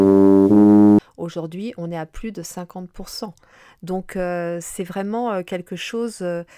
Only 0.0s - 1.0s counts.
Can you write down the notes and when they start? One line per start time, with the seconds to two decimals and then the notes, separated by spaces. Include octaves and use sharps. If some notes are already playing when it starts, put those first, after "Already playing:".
Already playing: G2
0.50 G#2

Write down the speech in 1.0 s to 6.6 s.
Aujourd'hui, on est à plus de 50%. Donc, c'est vraiment quelque chose